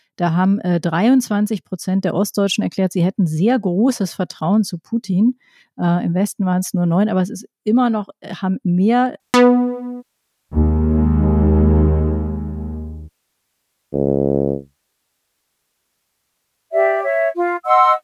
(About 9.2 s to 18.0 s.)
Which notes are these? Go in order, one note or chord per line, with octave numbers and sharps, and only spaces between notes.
B3
D#2 G#3
C#2
G4 D5 E5
C#5 E5
F4
D#5 F#5 C6 E6